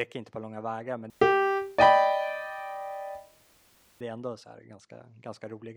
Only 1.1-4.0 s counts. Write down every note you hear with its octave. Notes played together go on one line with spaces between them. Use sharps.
G4
D5 D#5 G5 B5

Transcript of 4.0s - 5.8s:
det är ändå så här ganska, ganska rolig